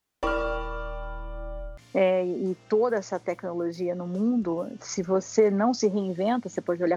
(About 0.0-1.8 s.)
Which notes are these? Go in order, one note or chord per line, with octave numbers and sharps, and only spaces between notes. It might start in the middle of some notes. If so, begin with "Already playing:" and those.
D#1 E4 D5 G5 B5 F6